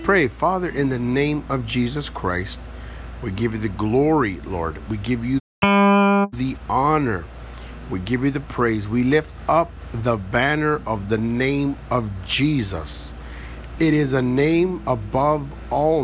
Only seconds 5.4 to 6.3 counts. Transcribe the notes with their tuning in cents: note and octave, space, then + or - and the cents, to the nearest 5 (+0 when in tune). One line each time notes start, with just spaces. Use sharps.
G3 +35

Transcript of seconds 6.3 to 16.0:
the honor. We give you the praise. We lift up the banner of the name of Jesus. It is a name above all